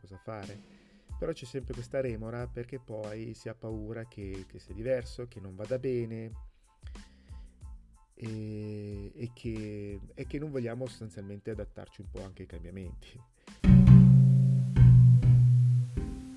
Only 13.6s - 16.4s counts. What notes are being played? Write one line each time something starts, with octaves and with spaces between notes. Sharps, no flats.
C3 F#3
C3 F#3
B2 F3
B2
C4